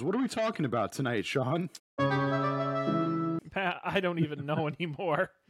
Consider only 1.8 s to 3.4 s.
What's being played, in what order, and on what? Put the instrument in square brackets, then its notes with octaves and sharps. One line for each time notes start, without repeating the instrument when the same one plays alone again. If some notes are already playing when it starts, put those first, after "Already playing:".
[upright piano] C#3 [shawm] C#5
[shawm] G4
E5
D5
E5
E5
[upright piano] E3